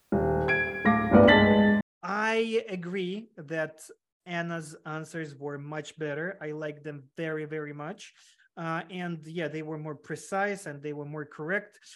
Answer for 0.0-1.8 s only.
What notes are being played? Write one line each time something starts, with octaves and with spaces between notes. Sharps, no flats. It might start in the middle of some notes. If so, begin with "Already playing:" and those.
D#1
G#6 D7
D1 A3 F5 D6 A#6
D1 G1 C2 A3 B3 D5
G#3 A5 A6 B6 F#7